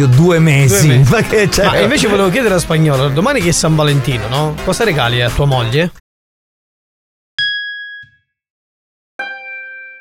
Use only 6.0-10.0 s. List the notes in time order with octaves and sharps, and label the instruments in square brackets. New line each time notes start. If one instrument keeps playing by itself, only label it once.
[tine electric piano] G#6
[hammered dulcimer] G5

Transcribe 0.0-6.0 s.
Due mesi. Due mesi. Ma che c'è? Ma invece volevo chiedere a spagnolo, domani che è San Valentino, no? Cosa regali a tua moglie?